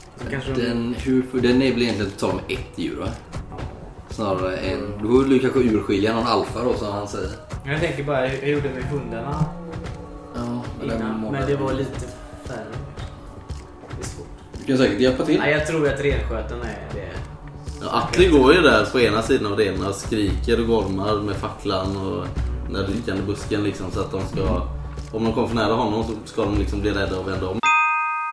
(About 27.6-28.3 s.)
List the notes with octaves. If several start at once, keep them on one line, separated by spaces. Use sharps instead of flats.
A#5 D#6 G6 C7 D#7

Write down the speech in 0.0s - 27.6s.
Så kanske de... Den, hur, den är väl egentligen totalt med ett djur va? Ja. Snarare en... Då får du kanske urskilja någon alfa då som han säger. Jag tänker bara, jag gjorde med hundarna Ja, innan. Men det var lite färre. Det är svårt. Du kan säkert hjälpa till. Nej, jag tror att renskötarna är det. Ja, Atli går ju där på ena sidan av renarna och skriker och gormar med facklan och den där rykande busken liksom så att de ska... Om de kommer för nära honom så ska de liksom bli rädda och vända om